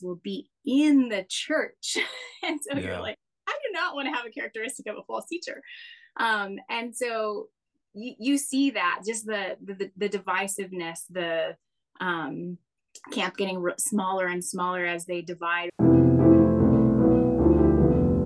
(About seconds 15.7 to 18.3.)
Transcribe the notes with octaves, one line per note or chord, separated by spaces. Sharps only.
F2 C3 E3 B3 E4 G4
F2 E3 A3 C4 E4 G4
E4
C2 B2 A3 C4
B1 B2 B3 E4
D2 D3 F3 E4 G4
E4 G4
F1 F2 D3 G3 B3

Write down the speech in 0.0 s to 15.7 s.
will be in the church, and so yeah. you're like, I do not want to have a characteristic of a false teacher. Um, and so you, you see that just the, the the divisiveness, the um, camp getting smaller and smaller as they divide